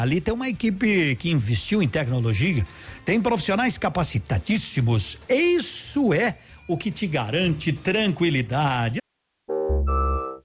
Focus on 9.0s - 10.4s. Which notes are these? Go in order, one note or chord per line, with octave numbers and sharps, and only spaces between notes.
D#2
C#2
C2 D6 E6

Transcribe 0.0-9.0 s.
Ali tem uma equipe que investiu em tecnologia, tem profissionais capacitadíssimos. Isso é o que te garante tranquilidade.